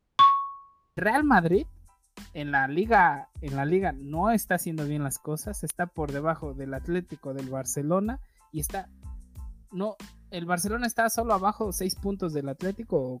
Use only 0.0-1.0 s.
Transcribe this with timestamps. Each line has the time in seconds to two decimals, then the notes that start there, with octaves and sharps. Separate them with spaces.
0.19 C#6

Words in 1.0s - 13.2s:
Real Madrid en la liga, en la liga no está haciendo bien las cosas, está por debajo del Atlético del Barcelona y está no el Barcelona está solo abajo 6 puntos del Atlético o